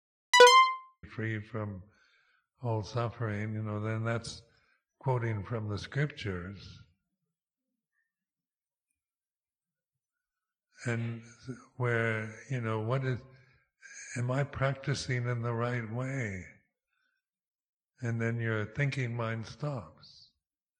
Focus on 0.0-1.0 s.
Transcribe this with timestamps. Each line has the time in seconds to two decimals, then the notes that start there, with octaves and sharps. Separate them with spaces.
0.33 B5
0.40 B4
0.47 C6